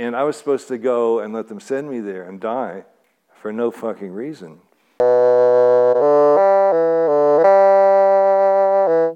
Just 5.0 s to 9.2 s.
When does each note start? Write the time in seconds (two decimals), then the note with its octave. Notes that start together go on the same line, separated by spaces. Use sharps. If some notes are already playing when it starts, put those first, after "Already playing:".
Already playing: B2
5.95 B2
6.01 D3
6.37 G3
6.72 E3
7.08 D3
7.38 E3
7.44 G3
8.87 E3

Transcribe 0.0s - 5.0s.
And I was supposed to go and let them send me there and die for no fucking reason.